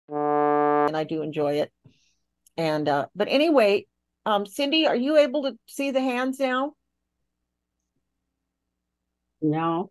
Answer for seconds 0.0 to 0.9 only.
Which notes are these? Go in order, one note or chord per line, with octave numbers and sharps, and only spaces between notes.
D3